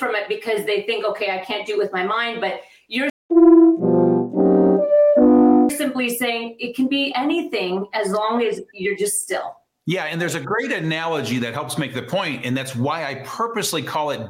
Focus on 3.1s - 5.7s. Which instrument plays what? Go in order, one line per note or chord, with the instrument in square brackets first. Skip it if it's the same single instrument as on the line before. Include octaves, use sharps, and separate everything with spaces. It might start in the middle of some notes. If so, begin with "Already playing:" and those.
[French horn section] E4 F4
B2 F3 G3
F#3 A#3 C4 C#4 D#4 G4
D5
B3 D4 F4